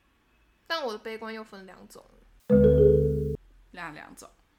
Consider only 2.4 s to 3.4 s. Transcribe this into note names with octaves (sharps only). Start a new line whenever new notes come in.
D2 D3 G#3 B4
A4
G#4